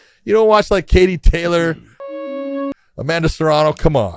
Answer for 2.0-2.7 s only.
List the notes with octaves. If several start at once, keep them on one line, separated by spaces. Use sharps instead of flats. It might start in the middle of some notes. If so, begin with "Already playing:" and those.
Already playing: C#5
D#4
C4
C#4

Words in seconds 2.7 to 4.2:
Amanda Serrano. Come on.